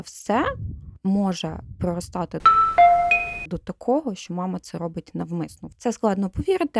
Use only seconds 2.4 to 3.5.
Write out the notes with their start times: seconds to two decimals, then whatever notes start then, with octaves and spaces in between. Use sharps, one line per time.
2.46 E6
2.78 F5
3.11 D#7